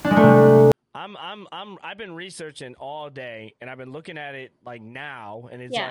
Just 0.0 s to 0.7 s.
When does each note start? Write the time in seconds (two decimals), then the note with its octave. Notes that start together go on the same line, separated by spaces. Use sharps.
0.05 D4
0.11 G#3
0.17 A3
0.23 C3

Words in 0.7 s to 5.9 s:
I'm I'm I'm I've been researching all day and I've been looking at it like now and it's Yeah.